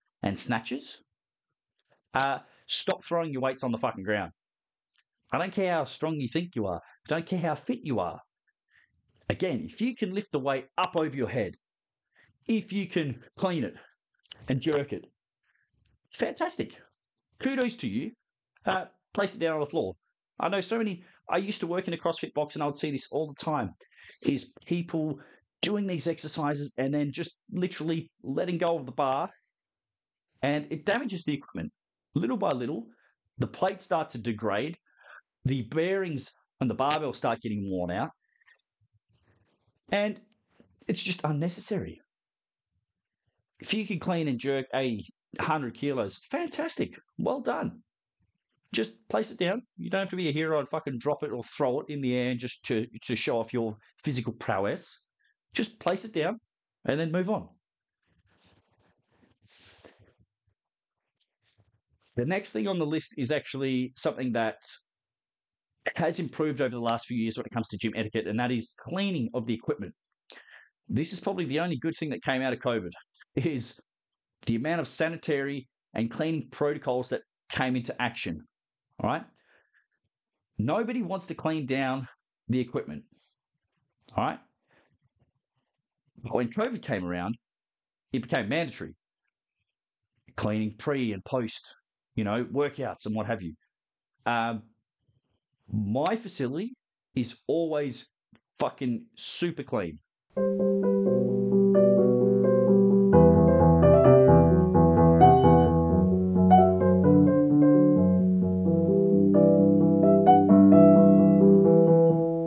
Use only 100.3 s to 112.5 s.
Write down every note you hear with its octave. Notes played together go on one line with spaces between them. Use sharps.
G3 C5
G3 C5
G3 B4
B2 C5
G3
G3
B2 D5
B2
G3
B2 C5
G3
G3
E2 B4
E2
C5
E2
C3 D5
E5
C3 D5
E2
F#3
E2
E2
C3 F#5
E2
E2
F#2
F#3
F#2
F#5
F#3 E5
F#2 C5
D3 B4
D3 C5
D3
C5
F#3
F#2
F#2
F#2
E3
G3
G2
E3 D5
G2
E3
G3 E5
G2 F#5
G2 E5
E3 E5
G2
E3
G3
E3
E3
E3